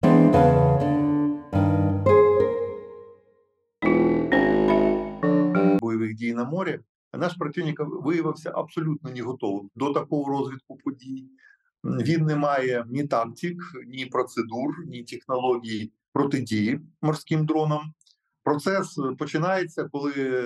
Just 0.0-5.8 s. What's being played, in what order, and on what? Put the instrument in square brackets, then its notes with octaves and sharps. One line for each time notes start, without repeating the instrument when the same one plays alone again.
[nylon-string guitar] E3 G#3 B3 C4 D4 C5
E2 C#3 B4 A5
D3 D4
G2 D#3
G#4 C5
A#4
[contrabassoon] E1 [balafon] D#4 F4
[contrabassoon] G#1 [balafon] C#4 C5
[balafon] E5 B5
[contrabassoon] D3 [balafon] F3
[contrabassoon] G2 [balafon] F#3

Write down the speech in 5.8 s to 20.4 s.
бойових дій на морі, наш противник виявився абсолютно не готовим до такого розвитку подій. Він не має ні тактик, ні процедур, ні технологій протидії морським дронам. Процес починається, коли